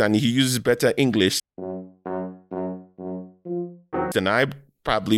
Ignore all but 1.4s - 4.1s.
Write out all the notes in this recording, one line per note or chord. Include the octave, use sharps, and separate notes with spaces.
F#2
F#2
F#2
F#2
F3
D#3 F#3 C4